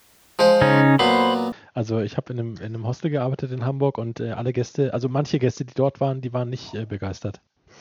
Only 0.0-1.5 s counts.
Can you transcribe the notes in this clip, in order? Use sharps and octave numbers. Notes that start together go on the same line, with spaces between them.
F3 G#3 C5
C#3 C#4 D#4
A#2 F#3 B3 C5 B5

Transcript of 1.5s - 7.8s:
also ich habe in einem, in einem Hostel gearbeitet in Hamburg und äh, alle Gäste, also manche Gäste, die dort waren, die waren nicht äh, begeistert.